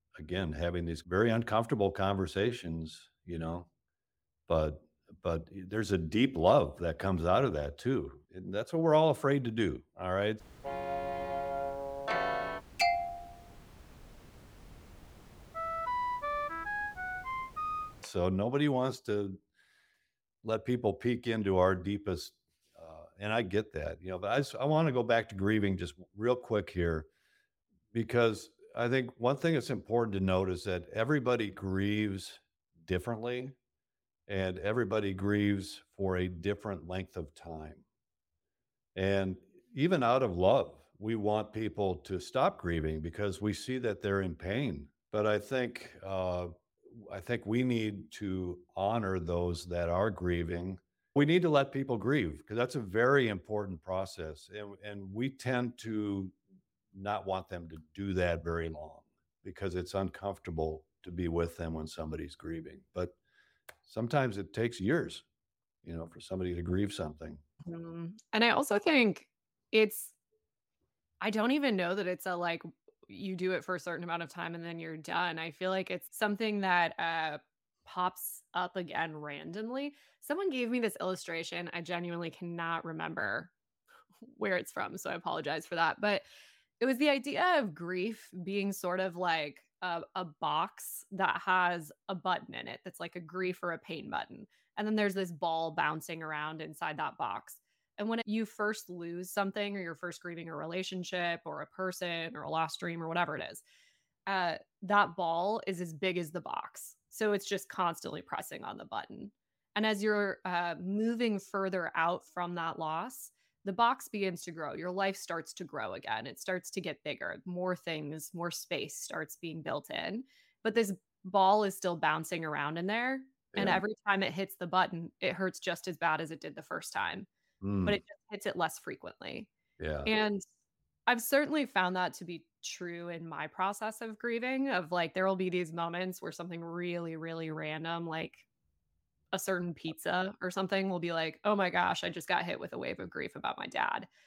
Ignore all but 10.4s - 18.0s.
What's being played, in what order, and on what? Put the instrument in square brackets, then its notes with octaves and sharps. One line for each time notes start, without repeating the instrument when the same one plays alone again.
[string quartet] F#2 C#4 F4 [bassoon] C#3 [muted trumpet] F5
[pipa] B2 D3 A3 [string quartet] E3 G3 C#4 [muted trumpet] F5
[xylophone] F5 G5 C7 D7 E7
[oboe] E5
B5
D5
E4
G#5
F#5
C6
D#6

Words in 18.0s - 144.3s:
So nobody wants to let people peek into our deepest. Uh, and I get that, you know, but I, I want to go back to grieving just real quick here because I think one thing that's important to note is that everybody grieves differently and everybody grieves for a different length of time. And even out of love, we want people to stop grieving because we see that they're in pain. But I think uh, I think we need to honor those that are grieving. We need to let people grieve because that's a very important process, and and we tend to not want them to do that very long because it's uncomfortable to be with them when somebody's grieving. But sometimes it takes years, you know, for somebody to grieve something. Mm. And I also think it's I don't even know that it's a like you do it for a certain amount of time and then you're done. I feel like it's something that uh pops up again randomly. Someone gave me this illustration. I genuinely cannot remember where it's from, so I apologize for that. But it was the idea of grief being sort of like a, a, box that has a button in it that's like a grief or a pain button. And then there's this ball bouncing around inside that box. And when you first lose something or you're first grieving a relationship or a person or a lost dream or whatever it is, uh, that ball is as big as the box. So it's just constantly pressing on the button. And as you're uh, moving further out from that loss, the box begins to grow. Your life starts to grow again. It starts to get bigger. More things, more space starts being built in. But this ball is still bouncing around in there. Yeah. And every time it hits the button, it hurts just as bad as it did the first time mm. but it just hits it less frequently. Yeah. And I've certainly found that to be true in my process of grieving of like there will be these moments where something really really random like a certain pizza or something will be like oh my gosh i just got hit with a wave of grief about my dad